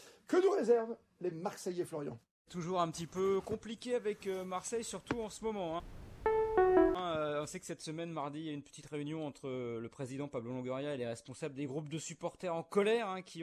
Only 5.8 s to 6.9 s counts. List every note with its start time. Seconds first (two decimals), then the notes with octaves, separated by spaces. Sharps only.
6.26 A4
6.57 F#4
6.77 E4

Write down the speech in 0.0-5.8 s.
Que nous réservent les Marseillais Florian? Toujours un petit peu compliqué avec euh, Marseille, surtout en ce moment.